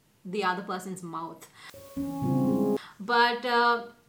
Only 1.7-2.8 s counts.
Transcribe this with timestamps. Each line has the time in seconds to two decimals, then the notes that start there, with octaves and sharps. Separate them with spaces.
1.74 C#5
1.96 E3 C#4
2.22 C#3 G3 C4 D4 F4
2.44 G#3 E4 G#4